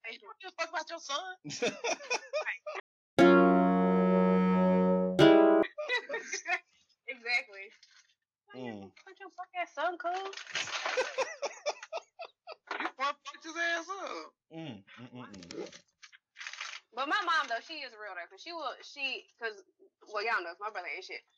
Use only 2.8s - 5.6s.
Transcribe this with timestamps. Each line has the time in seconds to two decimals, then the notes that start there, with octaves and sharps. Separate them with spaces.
3.19 F#2 F#3 C#4 F4
5.19 G3 G#3 E4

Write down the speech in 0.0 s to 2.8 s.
You don't give fuck about your son.